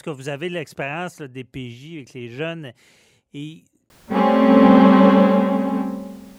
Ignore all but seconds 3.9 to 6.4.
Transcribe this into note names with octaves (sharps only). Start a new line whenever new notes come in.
G3 A3 C4 C#4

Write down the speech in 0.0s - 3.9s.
que vous avez l'expérience des PJ avec les jeunes et